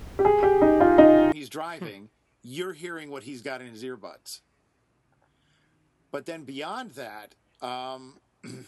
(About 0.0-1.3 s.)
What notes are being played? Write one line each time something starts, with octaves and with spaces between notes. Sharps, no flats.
G4
G#4
G4
D#4
F4
D#4